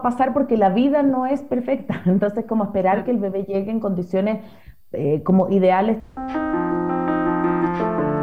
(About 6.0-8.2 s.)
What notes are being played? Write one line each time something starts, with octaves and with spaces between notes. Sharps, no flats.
C4
D#4
F3
F3
C4
D#4
F3
F3
F3
A3
D3